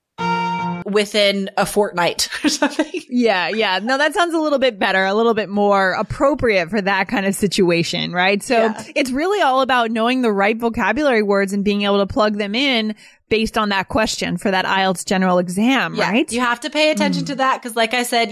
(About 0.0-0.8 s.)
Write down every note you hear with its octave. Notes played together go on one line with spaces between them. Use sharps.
F3 A#4
F3